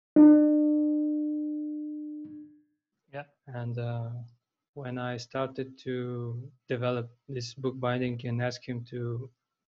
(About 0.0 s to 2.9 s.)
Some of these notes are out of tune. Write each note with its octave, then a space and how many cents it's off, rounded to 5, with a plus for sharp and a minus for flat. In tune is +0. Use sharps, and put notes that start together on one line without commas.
D4 +40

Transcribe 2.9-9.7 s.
yeah. And uh, when I started to develop this bookbinding and ask him to